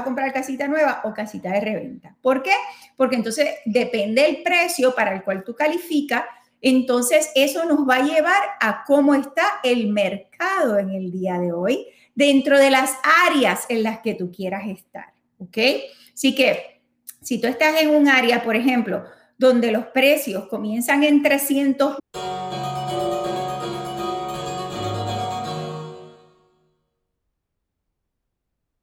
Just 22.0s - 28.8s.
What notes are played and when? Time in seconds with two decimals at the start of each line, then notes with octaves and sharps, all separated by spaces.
22.14 F#2 C#3 F#3 A#4
22.51 C#2 C#3 F#3
22.63 D#5
22.75 F#5
22.87 A#1 A#2 F#3 F#5
22.99 F#5
23.12 D#5
23.24 C#2 C#3 F#3 C#5
23.36 C#5
23.48 D#5
23.60 C#2 C#3 F#3 A#4
23.73 C#5
23.85 F#5
23.97 C#2 C#3 F#3 D#5
24.29 D#5
24.34 F#2 C#3 F#3 C#5
24.46 G#4
24.58 F#4
24.70 A#1 G#2 F#3 C#4
24.83 C#4
24.94 A#3
25.07 C#2 C#3 F#3 C#4
25.19 A#3
25.31 C#4
25.44 D#3 F#3 A#3